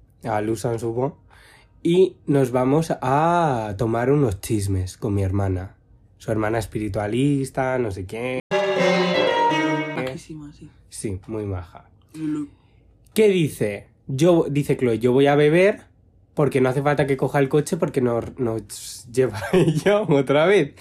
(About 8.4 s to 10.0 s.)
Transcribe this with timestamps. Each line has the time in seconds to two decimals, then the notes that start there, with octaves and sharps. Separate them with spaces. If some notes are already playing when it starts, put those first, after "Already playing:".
8.51 F#3
8.76 F3 B3 C4
9.14 G2 B2 E5
9.27 A#4
9.49 D3 D#4